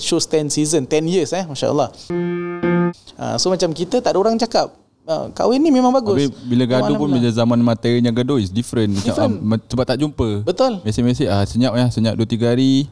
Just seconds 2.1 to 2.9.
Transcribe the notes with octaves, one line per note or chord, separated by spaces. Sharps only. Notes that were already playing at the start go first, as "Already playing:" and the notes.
Already playing: F3
F3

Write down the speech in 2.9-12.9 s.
ha, So macam kita Tak ada orang cakap ah, Kahwin ni memang bagus Habis bila gaduh pun bila zaman materinya gaduh is different. Macam, Different. ah, ma- sebab tak jumpa. Betul. Mesej-mesej ah senyap ya, senyap 2 3 hari